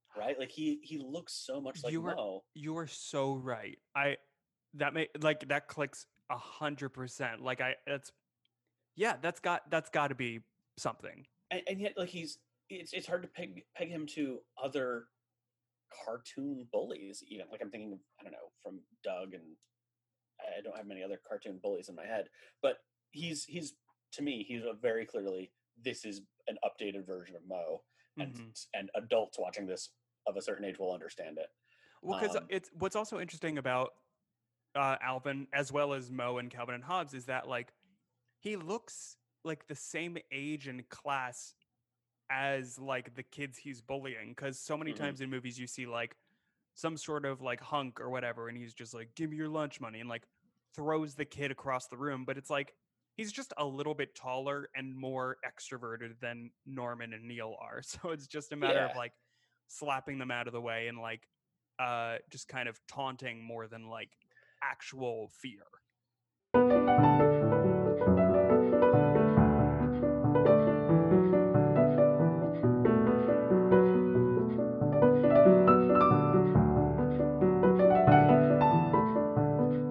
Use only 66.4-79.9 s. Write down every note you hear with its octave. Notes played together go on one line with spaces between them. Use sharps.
B3 B4
D5
D4
F#5
D3
A5
D4 A4
A2
B4
F#3
D4 A4
B4
F#2
E5
F#3
D5
B3 A4
D4
B4
D3
A3
D2
D3
B3
D4
D3
B4
A3 D5
D4
E3
F#3
D4
D3
B3 E5
D4 D5
E3 B4
D4
B2
A3
B3
D4
F#3
F#3 B4
B3
B2
A3
D4
D3
D5
B3 B4
D4
E5
D5
F#3
B3 E6
D4
E6
D6
D3
F#3
D2
D3
B3
D4
F#3
F#3 B4
D5
D4
F#5
E5
D3 F#5
B3 E5
D4
A5
E3
A3 B5
D4
D3
B3